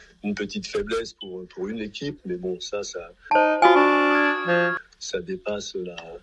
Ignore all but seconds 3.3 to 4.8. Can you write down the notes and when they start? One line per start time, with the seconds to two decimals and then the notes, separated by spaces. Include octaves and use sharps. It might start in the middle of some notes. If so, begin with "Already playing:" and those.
3.31 D#4 C5 A5
3.62 F4 F#4 G#5 D#6 F6
3.76 D4 C#6
4.11 D#6 F6 G#6
4.47 F3